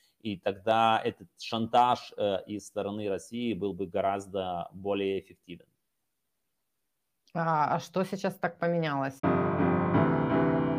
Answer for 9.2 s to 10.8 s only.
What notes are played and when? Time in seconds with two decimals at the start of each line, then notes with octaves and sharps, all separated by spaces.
9.23 G1 F2 C3 F3
9.58 G1 F2 C3 F3
9.94 D2 C3 E3
10.30 D2 C3 E3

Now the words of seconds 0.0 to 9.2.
и тогда этот шантаж э, из стороны России был бы гораздо более эффективен. А, а что сейчас так поменялось?